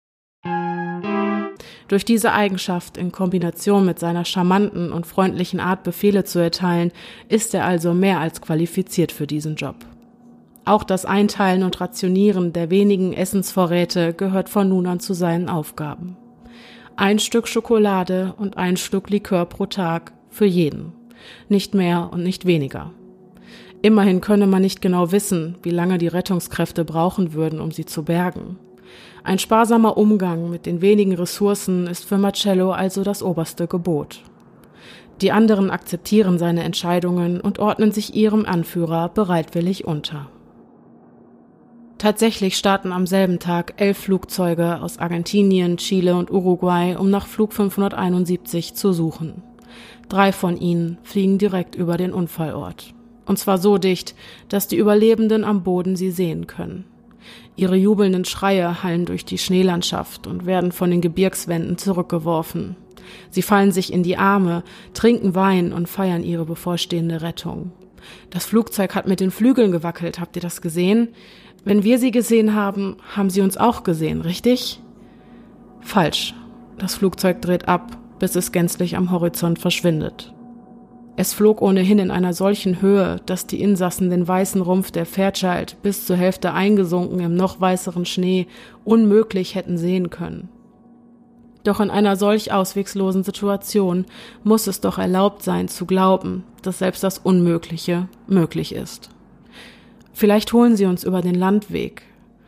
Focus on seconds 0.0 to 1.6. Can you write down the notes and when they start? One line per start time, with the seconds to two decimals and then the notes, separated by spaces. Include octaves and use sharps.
0.45 F3 G#5
1.04 G#3 E4 G4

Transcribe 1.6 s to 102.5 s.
Durch diese Eigenschaft in Kombination mit seiner charmanten und freundlichen Art, Befehle zu erteilen, ist er also mehr als qualifiziert für diesen Job. Auch das Einteilen und Rationieren der wenigen Essensvorräte gehört von nun an zu seinen Aufgaben. Ein Stück Schokolade und ein Stück Likör pro Tag für jeden. Nicht mehr und nicht weniger. Immerhin könne man nicht genau wissen, wie lange die Rettungskräfte brauchen würden, um sie zu bergen. Ein sparsamer Umgang mit den wenigen Ressourcen ist für Marcello also das oberste Gebot. Die anderen akzeptieren seine Entscheidungen und ordnen sich ihrem Anführer bereitwillig unter. Tatsächlich starten am selben Tag elf Flugzeuge aus Argentinien, Chile und Uruguay, um nach Flug 571 zu suchen. Drei von ihnen fliegen direkt über den Unfallort. Und zwar so dicht, dass die Überlebenden am Boden sie sehen können. Ihre jubelnden Schreie hallen durch die Schneelandschaft und werden von den Gebirgswänden zurückgeworfen. Sie fallen sich in die Arme, trinken Wein und feiern ihre bevorstehende Rettung. Das Flugzeug hat mit den Flügeln gewackelt, habt ihr das gesehen? Wenn wir sie gesehen haben, haben sie uns auch gesehen, richtig? Falsch. Das Flugzeug dreht ab, bis es gänzlich am Horizont verschwindet. Es flog ohnehin in einer solchen Höhe, dass die Insassen den weißen Rumpf der Fairchild bis zur Hälfte eingesunken im noch weißeren Schnee unmöglich hätten sehen können. Doch in einer solch auswegslosen Situation muss es doch erlaubt sein zu glauben, dass selbst das Unmögliche möglich ist. Vielleicht holen sie uns über den Landweg.